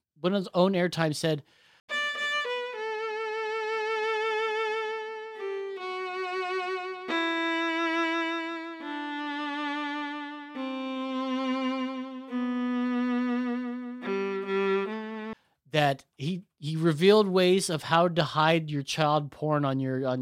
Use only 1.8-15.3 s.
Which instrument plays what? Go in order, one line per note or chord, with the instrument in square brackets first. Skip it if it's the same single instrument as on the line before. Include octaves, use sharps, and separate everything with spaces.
[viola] D5
D5
B4
A4
G4
F#4
E4
D4
C4
B3
G3
G3
A3